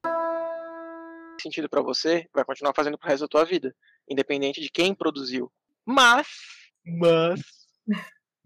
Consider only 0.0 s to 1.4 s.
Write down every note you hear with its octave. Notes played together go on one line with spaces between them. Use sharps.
E4